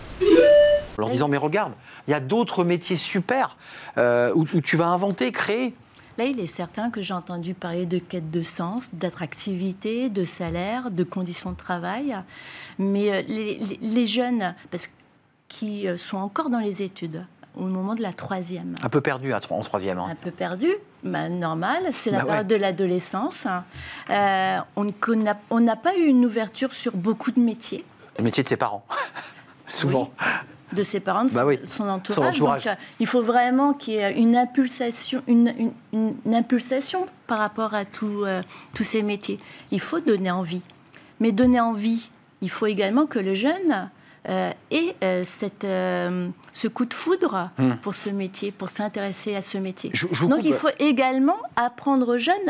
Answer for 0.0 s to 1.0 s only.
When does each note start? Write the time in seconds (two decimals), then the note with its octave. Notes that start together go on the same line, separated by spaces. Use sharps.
0.21 F#4
0.26 G#4
0.31 E4
0.36 B4
0.41 D5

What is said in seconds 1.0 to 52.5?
leur disant, mais regarde, il y a d'autres métiers super euh, où, tu vas inventer, créer Là, il est certain que j'ai entendu parler de quête de sens, d'attractivité, de salaire, de conditions de travail. Mais les, jeunes, parce qui sont encore dans les études, au moment de la troisième. Un peu perdu en troisième. Hein. Un peu perdu, bah, normal, c'est la bah période de l'adolescence. Euh, on n'a pas eu une ouverture sur beaucoup de métiers. Le métier de ses parents, souvent. de ses parents, de bah son, entourage. Donc, euh, il faut vraiment qu'il y ait une impulsation, une, impulsation par rapport à euh, tous ces métiers. Il faut donner envie. Mais donner envie, il faut également que le jeune euh, ait euh, cette, euh, ce coup de foudre Hmm. pour ce métier, pour s'intéresser à ce métier. Je- je vous Donc coupe. il faut également apprendre aux jeunes